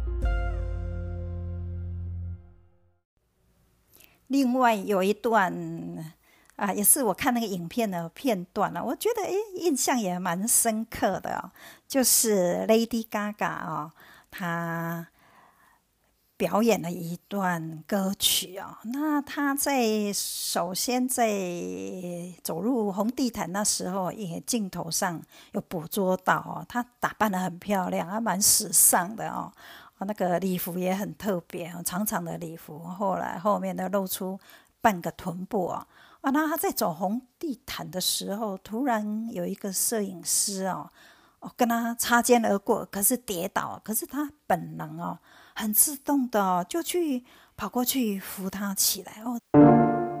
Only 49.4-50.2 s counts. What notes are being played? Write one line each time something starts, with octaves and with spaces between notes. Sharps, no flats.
D3
A#3
F4